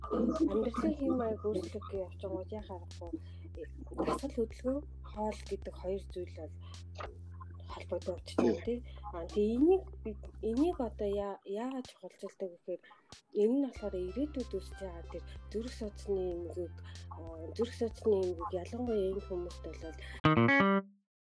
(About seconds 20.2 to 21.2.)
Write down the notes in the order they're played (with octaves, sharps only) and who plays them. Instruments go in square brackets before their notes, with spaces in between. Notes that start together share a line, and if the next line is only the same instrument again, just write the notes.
[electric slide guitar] D#3
A#2
C#4
G3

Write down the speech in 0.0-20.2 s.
амьдралын хэм маяг өөрчлөх гэж явж байгаа уу яхахгүй дасгал хөдөлгөөн хоол гэдэг хоёр зүйл бол холбогдоод очиж тий. Аа тэгээ энийг энийг одоо яагаад чухалчилдаг гэхээр энэ нь болохоор ирээдүйд үсэж байгаа тэр зүрх судасны эмгэг зүрх судасны эмгэг ялангуяа энэ хүмүүст бол